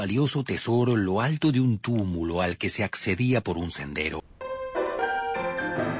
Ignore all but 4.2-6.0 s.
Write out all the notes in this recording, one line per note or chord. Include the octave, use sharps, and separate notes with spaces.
C5
E4 F#4 G4 B4 C5 D5
A#4 G5 G6
F2 C5 A6 D7
G#2 F3 G6 A6
E2 A2 C3 E4 D#5